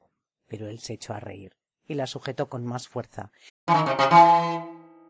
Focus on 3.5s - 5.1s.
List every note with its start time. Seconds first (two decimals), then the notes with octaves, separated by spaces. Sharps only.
3.68 E3
3.74 D#3
3.86 C3
3.99 C3
4.11 E3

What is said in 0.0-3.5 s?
Pero él se echó a reír y la sujetó con más fuerza,